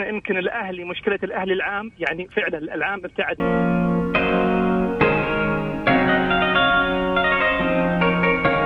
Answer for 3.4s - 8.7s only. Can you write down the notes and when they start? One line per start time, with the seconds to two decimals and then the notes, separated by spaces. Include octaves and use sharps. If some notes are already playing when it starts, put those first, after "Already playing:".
Already playing: F3 A#3 C#4
4.15 F#3 A#3 C#4 C5 D#5
5.01 D#3 G#3 C#4 G#4 C5
5.23 A#4 C#5
5.87 C#3 F#3 C4 D#4 C#5 F5
6.08 D#5 F#5
6.31 F5
6.42 D#5
6.55 C#5 F5
6.74 F#3 C#4
7.16 F5
7.24 D#5
7.32 C#5
7.40 C5 D#5
7.59 F3 C4 D#4
8.01 A#4 C#5
8.23 A#4 C#5
8.45 D#3 G#3 C#4 C#5 F5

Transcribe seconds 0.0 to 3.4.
يمكن الأهلي مشكلة الأهلي العام يعني فعلا العام ابتعد